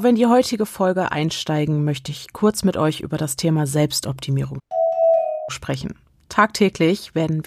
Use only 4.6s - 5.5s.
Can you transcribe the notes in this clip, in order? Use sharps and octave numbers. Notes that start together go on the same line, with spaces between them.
E5 F#5
E5 F#5
F#5
D#5 F5